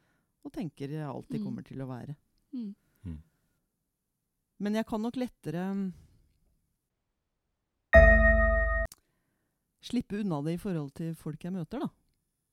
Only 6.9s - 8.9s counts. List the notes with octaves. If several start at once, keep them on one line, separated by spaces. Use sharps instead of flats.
G#1 D2 A3 E5 D#6 A#6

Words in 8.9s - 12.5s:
slippe unna det i forhold til folk jeg møter, da.